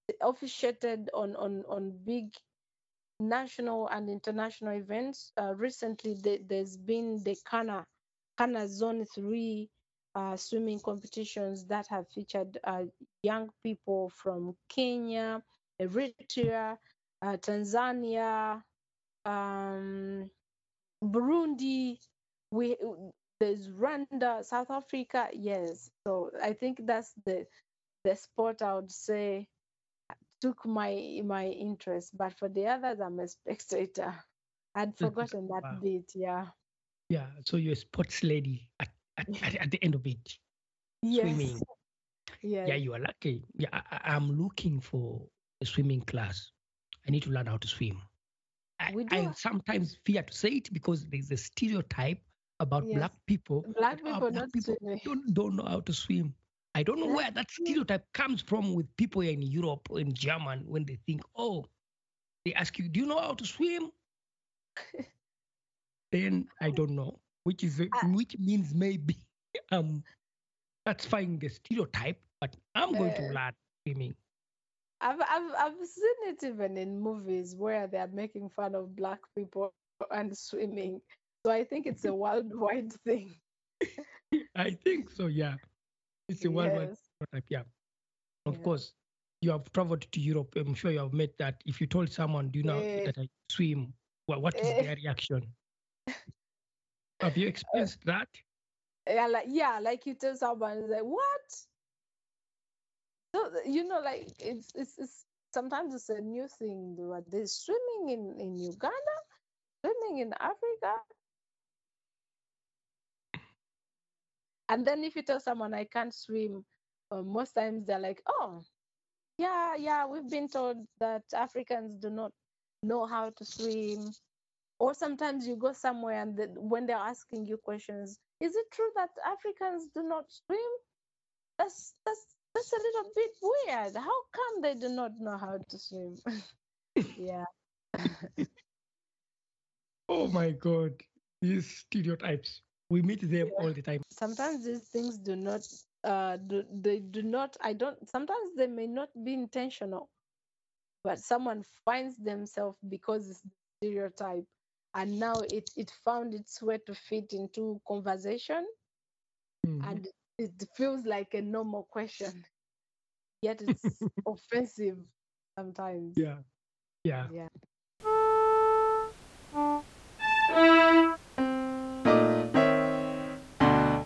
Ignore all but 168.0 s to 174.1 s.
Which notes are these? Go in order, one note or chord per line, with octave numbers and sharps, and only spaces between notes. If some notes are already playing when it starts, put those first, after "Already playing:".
A4
D4
A5
E4
C4
A#2 A3 D#4 D#5 D6
D#3 C4 C#5 E5
D2 B2 D4 F#5 C6